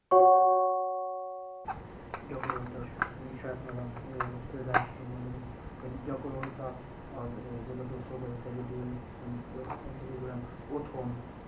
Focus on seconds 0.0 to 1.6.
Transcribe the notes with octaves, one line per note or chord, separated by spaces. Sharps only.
F#4 C#5 F#5 C#6